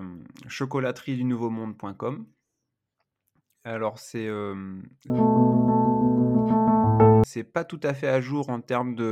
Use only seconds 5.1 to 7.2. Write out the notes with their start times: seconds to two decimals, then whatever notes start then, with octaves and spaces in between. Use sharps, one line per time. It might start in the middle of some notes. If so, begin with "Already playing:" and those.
Already playing: B2 A4
5.18 A3
5.36 B2
5.52 A3
5.68 A3
5.85 B2
6.01 B2
6.18 B2
6.35 A3
6.50 A3
6.67 A3
6.83 A2
7.00 A2 A4